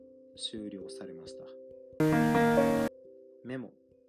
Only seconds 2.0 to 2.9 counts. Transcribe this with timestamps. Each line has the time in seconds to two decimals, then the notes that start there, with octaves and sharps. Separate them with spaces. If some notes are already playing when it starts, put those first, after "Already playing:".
Already playing: D#3
2.12 A#3
2.35 A#3
2.57 C#4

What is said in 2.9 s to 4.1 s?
メモ。